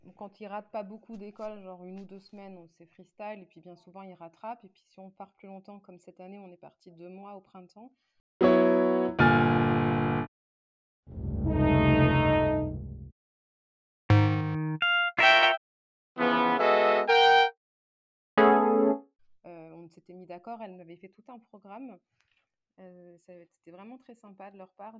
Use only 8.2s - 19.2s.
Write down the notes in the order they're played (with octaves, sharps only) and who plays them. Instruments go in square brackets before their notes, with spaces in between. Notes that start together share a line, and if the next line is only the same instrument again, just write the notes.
[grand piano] F#3 B3 E4 C#5
G1 A#2 G#5 F6 A6
[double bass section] F1 C#2 G2
[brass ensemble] A3 D#4
[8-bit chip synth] G#2 [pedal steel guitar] D#3
[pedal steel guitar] F5
[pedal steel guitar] F4 A#4 C#5 [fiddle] E5 G5
[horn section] C#3 E3 F3 B3
G#3 B3 F#4 A4 D#5 E5
A#4 F#5 G5
[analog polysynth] A3 B3 C#4 G#4 A4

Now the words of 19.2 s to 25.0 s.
euh, on s'était mis d'accord, elle m'avait fait tout un programme. Euh, c'était vraiment très sympa de leur part.